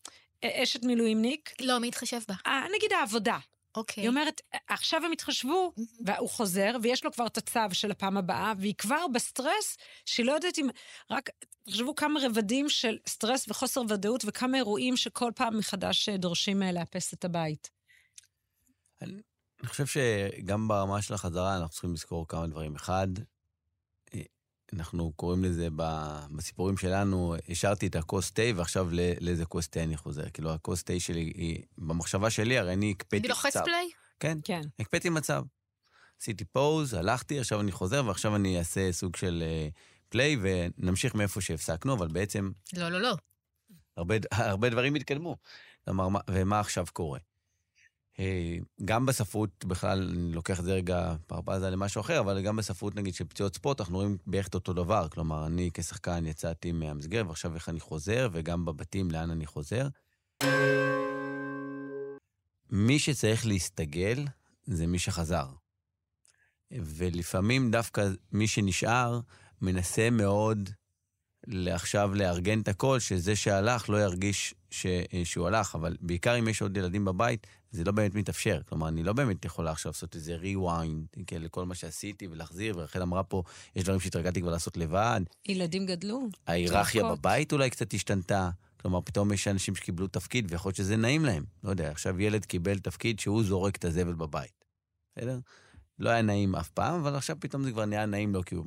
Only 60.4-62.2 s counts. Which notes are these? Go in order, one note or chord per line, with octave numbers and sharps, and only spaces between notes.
C#3 C5